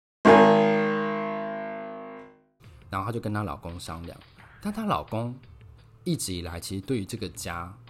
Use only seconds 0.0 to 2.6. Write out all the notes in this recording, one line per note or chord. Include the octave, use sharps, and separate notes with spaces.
G#1 D#3 G#5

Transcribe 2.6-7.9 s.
然后她就跟她老公商量，但她老公一直以来其实对于这个家。